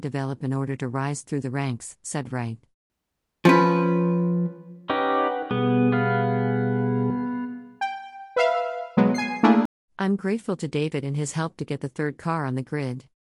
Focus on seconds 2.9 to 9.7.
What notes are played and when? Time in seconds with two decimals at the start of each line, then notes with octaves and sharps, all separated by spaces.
3.45 F3 C#4 B4
4.90 C#4 D#4 G4 B4 F#5
5.51 B2 G3 B3 G#4
5.92 B3 F5
7.81 G5
8.36 B4 E5 F5
8.97 B2 F#3 G#3 B3
9.14 G#5 C7
9.43 A3 A#3 D4 E4 G#4